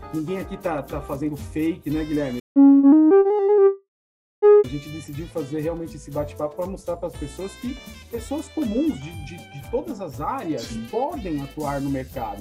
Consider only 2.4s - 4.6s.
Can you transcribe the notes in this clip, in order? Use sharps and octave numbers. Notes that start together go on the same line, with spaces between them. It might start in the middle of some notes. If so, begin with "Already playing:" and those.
C#4
C#4
D#4
G4
G4
G#4
G4
G#4
G4
G#4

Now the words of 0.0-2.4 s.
Ninguém aqui tá, tá fazendo fake, né, Guilherme?